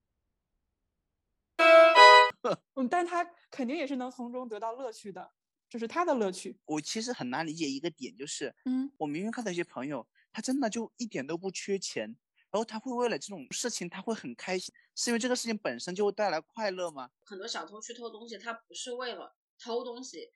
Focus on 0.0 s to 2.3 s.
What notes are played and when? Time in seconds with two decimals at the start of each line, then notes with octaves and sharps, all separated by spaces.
1.60 E4 F4 E5
1.96 G#4 B4 D#5 B5